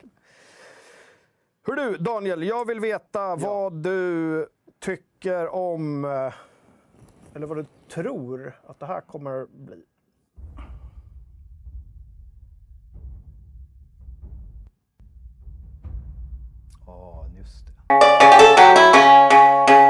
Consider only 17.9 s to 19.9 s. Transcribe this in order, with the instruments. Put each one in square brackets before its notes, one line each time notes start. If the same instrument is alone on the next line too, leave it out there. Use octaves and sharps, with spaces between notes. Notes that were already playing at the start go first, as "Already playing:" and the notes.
Already playing: [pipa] C#3
D5
C#3 D5
G4
A4
F#3 G4
E4
C#3 C#4
C#3
C#3